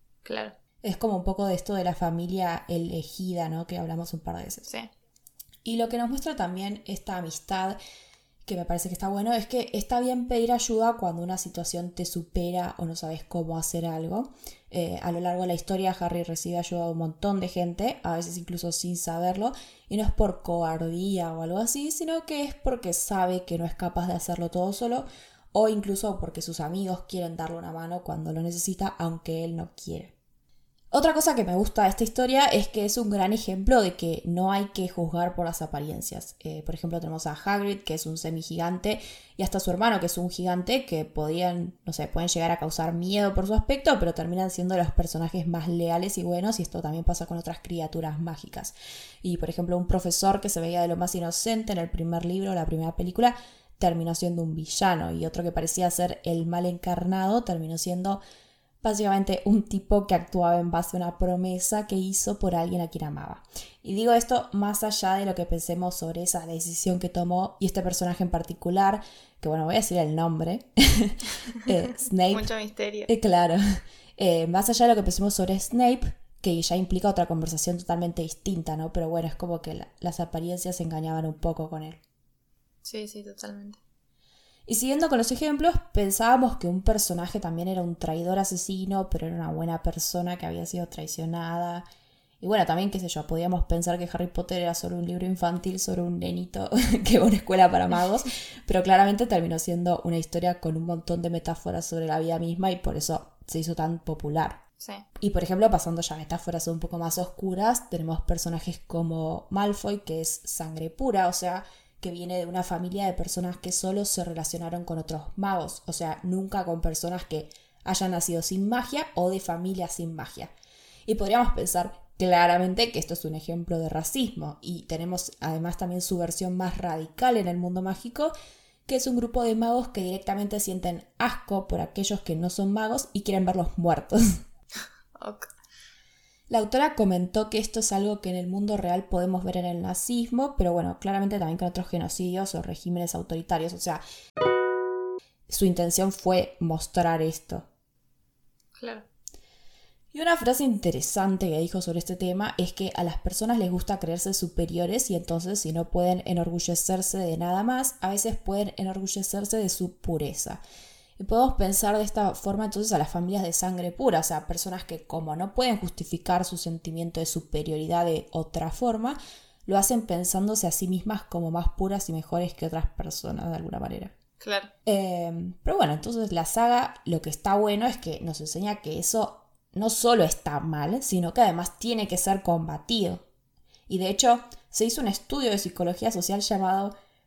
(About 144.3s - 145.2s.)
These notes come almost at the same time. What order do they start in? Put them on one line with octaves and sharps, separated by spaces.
D#5 B4 F#4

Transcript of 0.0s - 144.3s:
Claro. Es como un poco de esto de la familia elegida, ¿no? Que hablamos un par de veces. Sí. Y lo que nos muestra también esta amistad, que me parece que está bueno, es que está bien pedir ayuda cuando una situación te supera o no sabes cómo hacer algo. Eh, a lo largo de la historia, Harry recibe ayuda de un montón de gente, a veces incluso sin saberlo, y no es por cobardía o algo así, sino que es porque sabe que no es capaz de hacerlo todo solo, o incluso porque sus amigos quieren darle una mano cuando lo necesita, aunque él no quiere. Otra cosa que me gusta de esta historia es que es un gran ejemplo de que no hay que juzgar por las apariencias. Eh, por ejemplo, tenemos a Hagrid, que es un semigigante, y hasta su hermano, que es un gigante, que podían, no sé, pueden llegar a causar miedo por su aspecto, pero terminan siendo los personajes más leales y buenos, y esto también pasa con otras criaturas mágicas. Y, por ejemplo, un profesor que se veía de lo más inocente en el primer libro, la primera película, terminó siendo un villano, y otro que parecía ser el mal encarnado terminó siendo básicamente un tipo que actuaba en base a una promesa que hizo por alguien a quien amaba. Y digo esto más allá de lo que pensemos sobre esa decisión que tomó y este personaje en particular, que bueno, voy a decir el nombre, eh, Snape. Mucho misterio. Eh, claro, eh, más allá de lo que pensemos sobre Snape, que ya implica otra conversación totalmente distinta, ¿no? Pero bueno, es como que las apariencias engañaban un poco con él. Sí, sí, totalmente. Y siguiendo con los ejemplos, pensábamos que un personaje también era un traidor asesino, pero era una buena persona que había sido traicionada. Y bueno, también, qué sé yo, podíamos pensar que Harry Potter era solo un libro infantil sobre un nenito que va a una escuela para magos, pero claramente terminó siendo una historia con un montón de metáforas sobre la vida misma y por eso se hizo tan popular. Sí. Y por ejemplo, pasando ya a metáforas un poco más oscuras, tenemos personajes como Malfoy, que es sangre pura, o sea, que viene de una familia de personas que solo se relacionaron con otros magos, o sea, nunca con personas que hayan nacido sin magia o de familias sin magia. Y podríamos pensar claramente que esto es un ejemplo de racismo y tenemos además también su versión más radical en el mundo mágico, que es un grupo de magos que directamente sienten asco por aquellos que no son magos y quieren verlos muertos. La autora comentó que esto es algo que en el mundo real podemos ver en el nazismo, pero bueno, claramente también con otros genocidios o regímenes autoritarios. O sea,